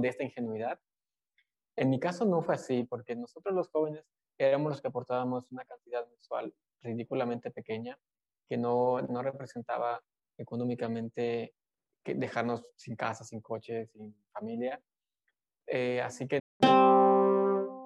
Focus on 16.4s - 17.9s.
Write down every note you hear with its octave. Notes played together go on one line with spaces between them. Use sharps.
G3 C4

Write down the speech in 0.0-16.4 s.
de esta ingenuidad. En mi caso no fue así, porque nosotros los jóvenes éramos los que aportábamos una cantidad mensual ridículamente pequeña que no, no representaba económicamente dejarnos sin casa, sin coche, sin familia. Eh, así que